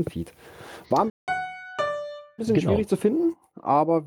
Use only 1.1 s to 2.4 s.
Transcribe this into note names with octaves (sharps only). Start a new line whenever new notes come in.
F#5
D5